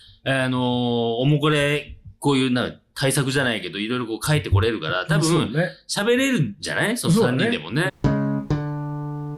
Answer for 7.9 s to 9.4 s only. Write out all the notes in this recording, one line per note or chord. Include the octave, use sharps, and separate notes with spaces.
C#3 G#3
D3